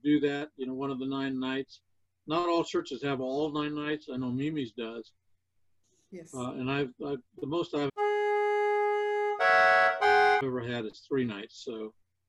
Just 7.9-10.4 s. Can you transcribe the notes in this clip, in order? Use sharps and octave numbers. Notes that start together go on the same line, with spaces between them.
G#4
A#4 C#5 E5 F#5
G#4 F#5 G5 C6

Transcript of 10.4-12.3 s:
ever had is three nights. So,